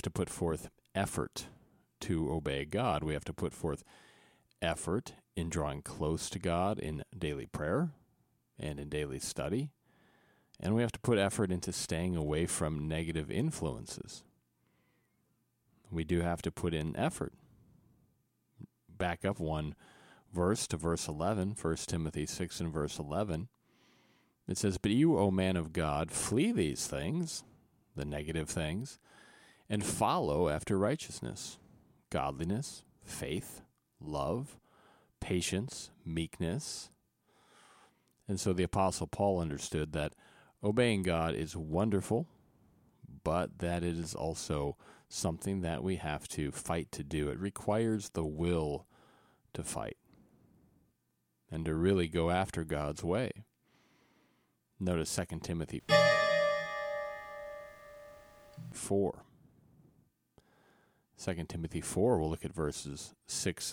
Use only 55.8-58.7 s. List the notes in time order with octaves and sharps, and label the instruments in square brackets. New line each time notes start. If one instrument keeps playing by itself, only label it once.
[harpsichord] G#4 D5 D#5